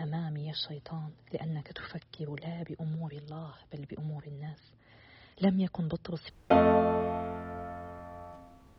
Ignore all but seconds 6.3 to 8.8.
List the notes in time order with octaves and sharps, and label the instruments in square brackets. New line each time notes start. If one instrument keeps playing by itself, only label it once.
[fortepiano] F2 A3 D#5 F5